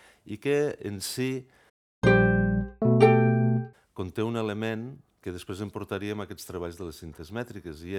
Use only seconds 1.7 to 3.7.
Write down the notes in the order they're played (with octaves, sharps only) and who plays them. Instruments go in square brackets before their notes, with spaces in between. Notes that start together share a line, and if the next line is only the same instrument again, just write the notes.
[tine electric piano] A#1 G3 [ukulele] G4 C5
[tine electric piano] B2 A3
[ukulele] G4 A4 G5